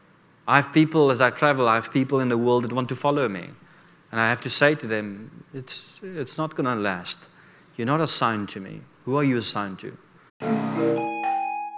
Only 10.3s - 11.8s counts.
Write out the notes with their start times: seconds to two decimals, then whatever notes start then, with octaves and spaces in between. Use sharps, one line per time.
10.42 B2 D#3 A3 A#3 A4
10.76 E4 A#4 D5
10.98 G#5
11.24 G5